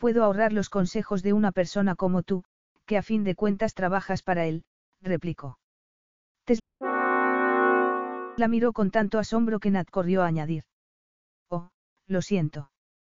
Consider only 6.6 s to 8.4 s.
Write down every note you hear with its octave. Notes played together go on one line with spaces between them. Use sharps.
A#3 C4 D4 F#4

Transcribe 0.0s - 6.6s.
puedo ahorrar los consejos de una persona como tú, que a fin de cuentas trabajas para él, replicó. Tess